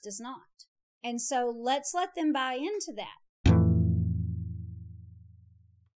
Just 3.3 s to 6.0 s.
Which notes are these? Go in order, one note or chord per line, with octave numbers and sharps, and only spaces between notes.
F2 A2 E3